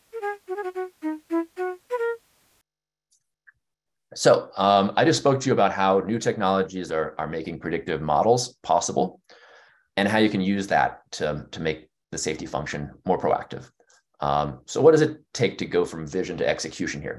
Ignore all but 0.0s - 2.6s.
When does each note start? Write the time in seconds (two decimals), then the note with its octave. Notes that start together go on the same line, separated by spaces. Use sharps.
0.13 A#4
0.21 G#4
0.48 F#4
0.56 G#4
0.63 F#4
0.75 F#4
1.03 D#4
1.30 E4
1.57 F#4
1.91 B4
1.98 A#4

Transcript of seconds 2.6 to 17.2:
So um, I just spoke to you about how new technologies are, are making predictive models possible and how you can use that to, to make the safety function more proactive. Um, so what does it take to go from vision to execution here?